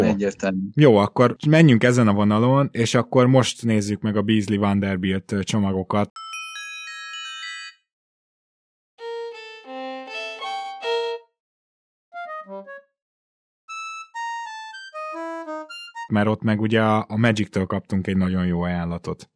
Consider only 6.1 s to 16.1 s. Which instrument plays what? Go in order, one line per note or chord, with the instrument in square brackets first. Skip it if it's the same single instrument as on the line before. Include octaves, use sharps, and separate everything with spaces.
[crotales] E6
D#7
G#6
A#6
F#7
G6
B6
[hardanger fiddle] A#4
A4
C4
A4 E5
G5 C#6
A#4 E5
[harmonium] F5
D#5
G3
C#5
[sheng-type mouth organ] E6
A#5
A5
G6
D#5
E4
D#4
F6
A#5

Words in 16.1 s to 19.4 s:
mert ott meg ugye a, Magic-től kaptunk egy nagyon jó ajánlatot.